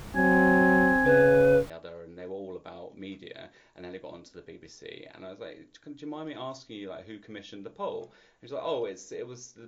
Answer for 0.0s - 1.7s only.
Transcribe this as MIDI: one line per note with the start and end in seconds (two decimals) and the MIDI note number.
0.16 0.95 54
0.16 1.28 60
0.16 1.40 80
1.05 1.59 49
1.05 1.57 71